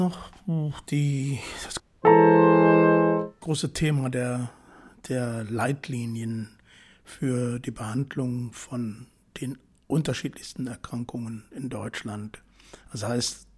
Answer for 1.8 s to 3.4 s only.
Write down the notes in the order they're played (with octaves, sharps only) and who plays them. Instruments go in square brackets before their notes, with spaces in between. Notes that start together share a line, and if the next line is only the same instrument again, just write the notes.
[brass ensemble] E3 G#3 C5 [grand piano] A4 A#5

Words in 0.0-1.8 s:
noch die, das